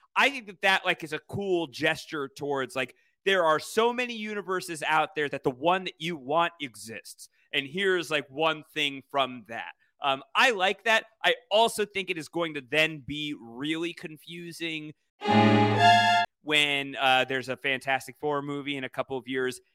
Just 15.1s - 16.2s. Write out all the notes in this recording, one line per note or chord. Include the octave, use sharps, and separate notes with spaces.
A2 G#3 D4 G4 G#4
F5 A5 G#6